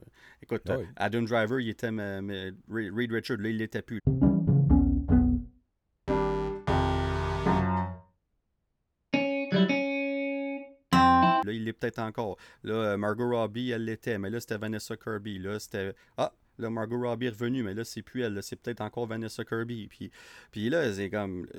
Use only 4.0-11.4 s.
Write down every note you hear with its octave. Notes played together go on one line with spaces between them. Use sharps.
C3
E3 F3 G3 C#4
A2 C#3 E3 F3
A#1 D#2 B3 C#4
F1 B1 A2 B3
G#1 G3 D4
G#1 F2 C3
F#2 F3 F#3
C#4
F#3 G3 E4
C#4
F2 C4
E4